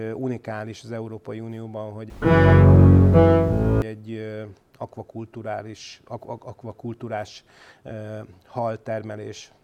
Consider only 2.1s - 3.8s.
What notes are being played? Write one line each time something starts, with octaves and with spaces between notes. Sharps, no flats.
F#1 F#2 C#3 E3
E3
A1 A2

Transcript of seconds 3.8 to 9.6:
egy akvakulturális, akvakultúrás haltermelés